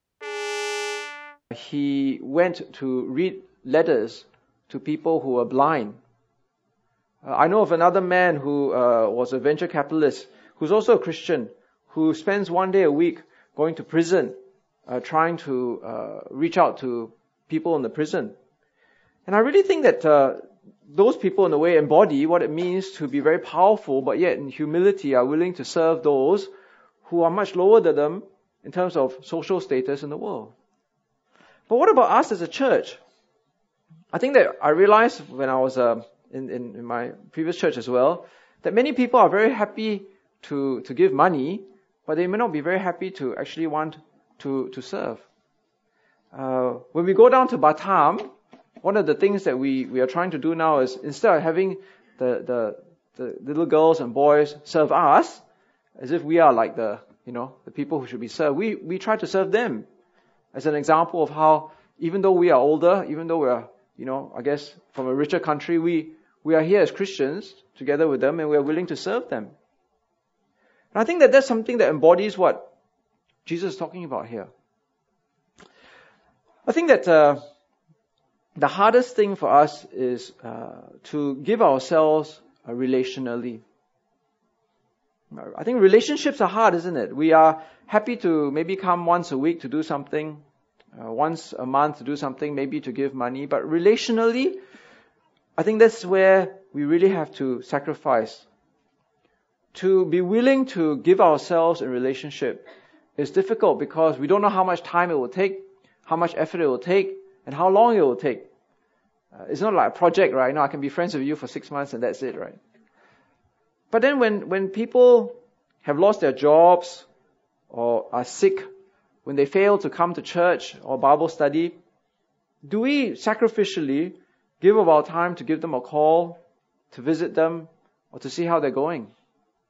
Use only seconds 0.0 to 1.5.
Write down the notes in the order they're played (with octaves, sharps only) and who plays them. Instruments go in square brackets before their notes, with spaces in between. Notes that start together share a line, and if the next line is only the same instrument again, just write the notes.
[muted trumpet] D4 [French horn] G#4